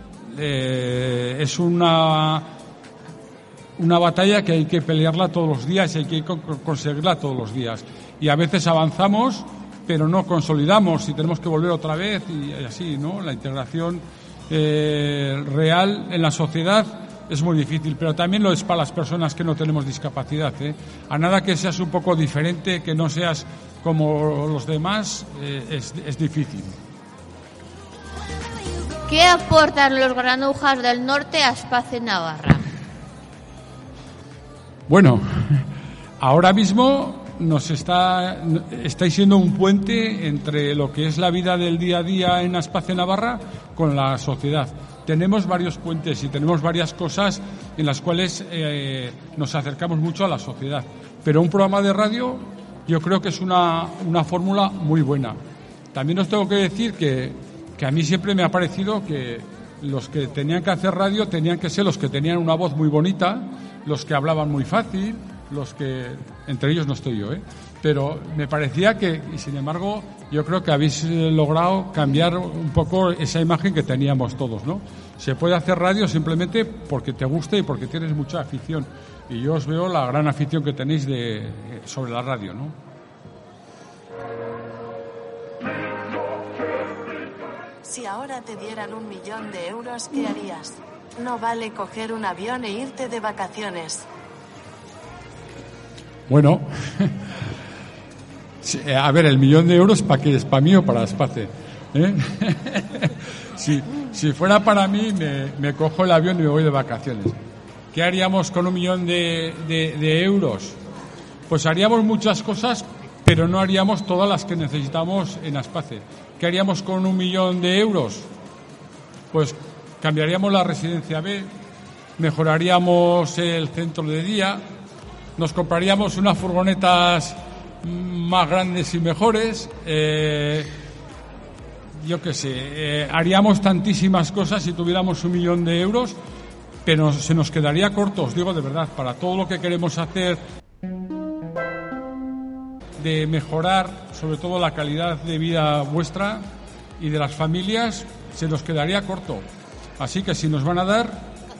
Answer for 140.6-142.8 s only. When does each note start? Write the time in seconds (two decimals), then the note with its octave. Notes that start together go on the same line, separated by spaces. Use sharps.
140.83 F#3
141.10 D#4
141.42 E3
141.56 C5 E5
141.92 C4